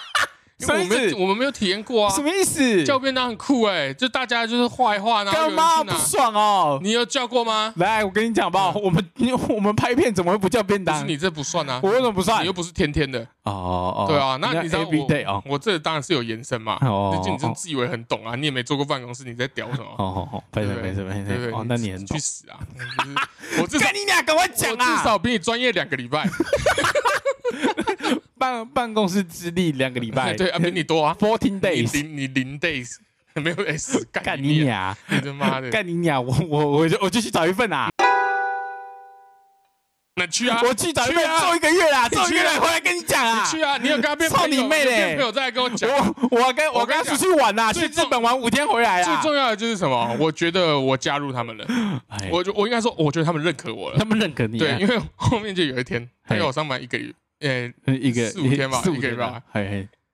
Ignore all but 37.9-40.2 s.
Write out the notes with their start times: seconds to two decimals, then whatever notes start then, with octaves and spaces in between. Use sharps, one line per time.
37.99 G4 G#4 B4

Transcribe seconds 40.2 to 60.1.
那去啊，我去找一份做一个月啦，做一个月回来跟你讲啊！你去啊！你有跟他变操你妹嘞有变朋友再来跟我讲。我我跟我跟他出去玩呐，去日本玩五天回来啊！最重要的就是什么？我觉得我加入他们了，哎我就我应该说，我觉得他们认可我了他。们认可你啊，对，因为后面就有一天，他嘿要我上班一个月，呃，呃一个四五天吧四五一个月吧，嘿嘿，